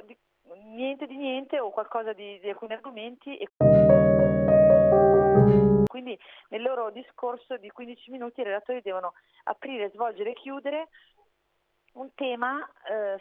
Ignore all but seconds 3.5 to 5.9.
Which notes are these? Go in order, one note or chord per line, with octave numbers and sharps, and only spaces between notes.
D#2 C#3 G3 D#5
C#5
C#5
D#5
C#5
G4
G4
C#2 C#3 G3 G#4